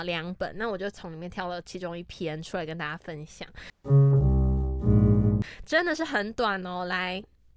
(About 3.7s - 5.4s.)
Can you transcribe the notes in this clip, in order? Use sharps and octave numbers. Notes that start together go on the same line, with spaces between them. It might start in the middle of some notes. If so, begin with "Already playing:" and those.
C#3
C2
A#1 G#2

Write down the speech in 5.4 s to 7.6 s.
真的是很短哦。来，